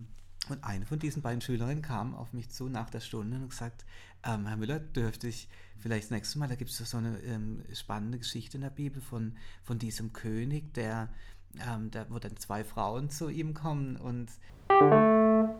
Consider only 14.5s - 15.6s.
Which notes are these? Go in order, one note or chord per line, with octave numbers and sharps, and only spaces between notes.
G4
D3
A3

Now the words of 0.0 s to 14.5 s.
Und eine von diesen beiden Schülerinnen kam auf mich zu nach der Stunde und gesagt, ähm, Herr Müller, dürfte ich vielleicht das nächste Mal, da gibt es so eine ähm, spannende Geschichte in der Bibel von, von diesem König, der, ähm, der, wo dann zwei Frauen zu ihm kommen und